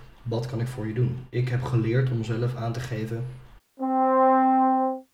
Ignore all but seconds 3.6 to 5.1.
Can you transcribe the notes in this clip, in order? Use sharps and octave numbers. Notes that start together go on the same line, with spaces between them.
C4